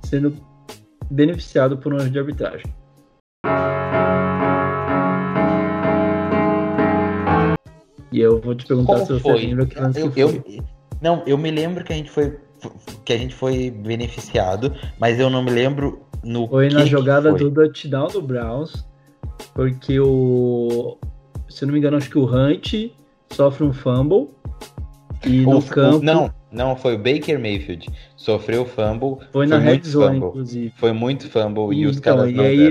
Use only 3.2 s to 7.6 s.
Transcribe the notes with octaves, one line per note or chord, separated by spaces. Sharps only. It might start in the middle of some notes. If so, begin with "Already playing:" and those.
F#2 C#3 F#3
F#2 C#3 F#3
F#2 C#3 F#3
F#2 C#3 F#3
F#2 D#3 G#3
F#2 D#3 G#3
F#2 D#3 G#3
F#2 D#3 G#3
E2 D#3 A3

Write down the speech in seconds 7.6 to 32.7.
E eu vou te perguntar Como se você foi? lembra que lance Eu, que eu- foi. não, eu me lembro que a gente foi que a gente foi beneficiado, mas eu não me lembro no Foi que na que jogada foi. do touchdown do Browns, porque o. Se eu não me engano, acho que o Hunt sofre um fumble. E no O- o- campo. não, não foi o Baker Mayfield. Sofreu fumble, foi na red zone, fumble. inclusive. Foi muito fumble e os Então, caras e não aí deram.